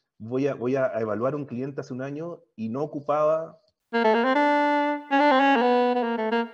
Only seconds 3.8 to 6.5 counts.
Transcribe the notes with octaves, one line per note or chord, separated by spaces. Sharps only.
A#3
A3
A#3
C4
D4
C#4
D4
C4
C#4
A#3
B3
B3
A#3
A3
A#3